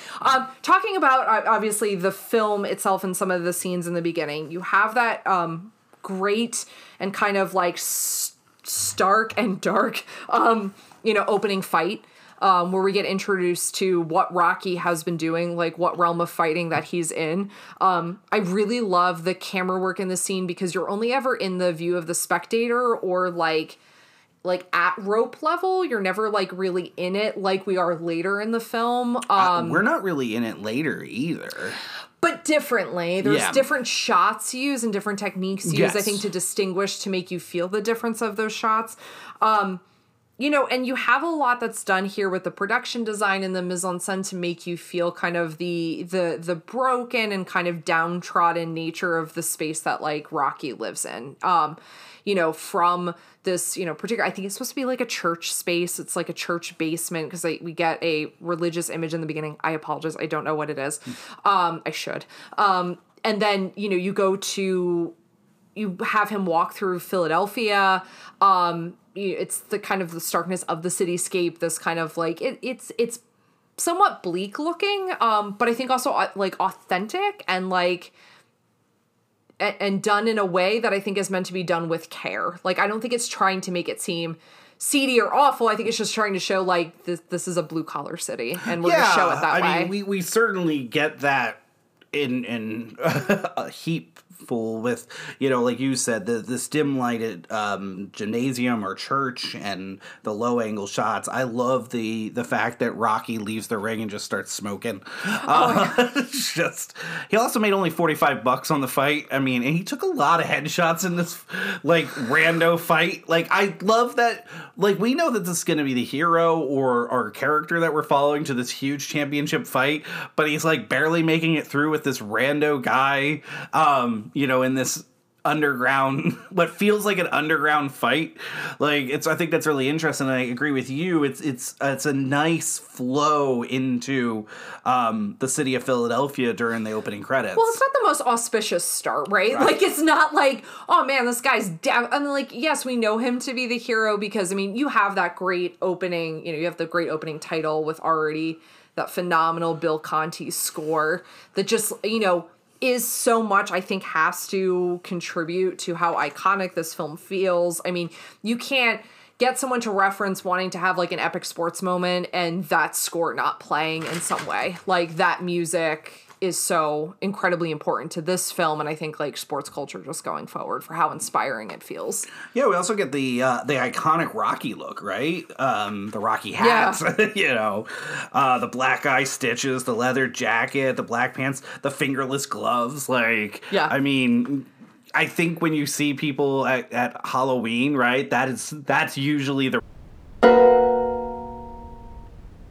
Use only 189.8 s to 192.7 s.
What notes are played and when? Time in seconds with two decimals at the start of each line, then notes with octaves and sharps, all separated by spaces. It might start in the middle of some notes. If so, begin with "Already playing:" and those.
190.43 A#3 F#4 B4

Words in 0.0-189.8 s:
Um, talking about uh, obviously the film itself and some of the scenes in the beginning, you have that um, great and kind of like stark and dark, um, you know, opening fight. Um, where we get introduced to what Rocky has been doing, like what realm of fighting that he's in. Um, I really love the camera work in the scene because you're only ever in the view of the spectator or like like at rope level. You're never like really in it like we are later in the film. Um, We're not really in it later either. But differently. There's Yeah. different shots used and different techniques used, I think, to distinguish to make you feel the difference of those shots. Um, you know, and you have a lot that's done here with the production design and the mise en scène to make you feel kind of the the the broken and kind of downtrodden nature of the space that like Rocky lives in. Um, you know, from this, you know, particular, I think it's supposed to be like a church space. It's like a church basement because we get a religious image in the beginning. I apologize. I don't know what it is. Um, I should. Um, and then, you know, you go to, you have him walk through Philadelphia. Um, it's the kind of the starkness of the cityscape, this kind of like, it, it's, it's somewhat bleak looking, um, but I think also uh, like authentic and like, and, and done in a way that I think is meant to be done with care. Like I don't think it's trying to make it seem seedy or awful. I think it's just trying to show like this this is a blue collar city and we're gonna show it that way. I way. mean, we, we certainly get that in in a heap full with you know like you said the this dim lighted um, gymnasium or church and the low angle shots. I love the the fact that rocky leaves the ring and just starts smoking. Oh uh, just he also made only 45 bucks on the fight. I mean and he took a lot of headshots in this like rando fight. Like i love that like we know that this is going to be the hero or or character that we're following to this huge championship fight but he's like barely making it through with this rando guy. Um you know in this underground what feels like an underground fight like it's i think that's really interesting i agree with you it's it's it's a nice flow into um the city of philadelphia during the opening credits Well, it's not the most auspicious start, right? Like, it's not like, oh man, this guy's down. I mean, like, yes, we know him to be the hero because, I mean, you have that great opening, you know, you have the great opening title with already that phenomenal Bill Conti score that just, you know, is so much, I think, has to contribute to how iconic this film feels. I mean, you can't get someone to reference wanting to have like an epic sports moment and that score not playing in some way. Like, that music is so incredibly important to this film and I think like sports culture just going forward for how inspiring it feels. Yeah, we also get the uh, the iconic Rocky look, right? Um, the Rocky hats, you know, uh, the black eye stitches, the leather jacket, the black pants, the fingerless gloves. Like, Yeah. I mean. I think when you see people at, at Halloween, right, that is that's usually the